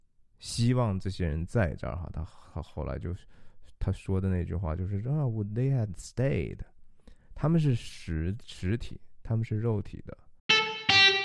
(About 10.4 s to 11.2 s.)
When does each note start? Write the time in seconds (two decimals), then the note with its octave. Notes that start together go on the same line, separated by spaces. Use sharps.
10.50 A4
10.90 G4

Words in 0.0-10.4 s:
希望这些人在这儿哈，他他后来就是 他说的那句话就是啊，Would they had stayed？他们是实实体，他们是肉体的，